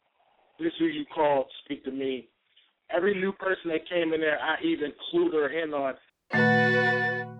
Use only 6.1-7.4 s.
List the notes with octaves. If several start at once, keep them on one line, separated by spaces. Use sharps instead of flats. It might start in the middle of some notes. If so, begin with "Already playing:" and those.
A#2 D#3 A3 F#4 B4 A6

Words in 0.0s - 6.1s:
This is who you call. Speak to me. Every new person that came in there, I even clued her in on.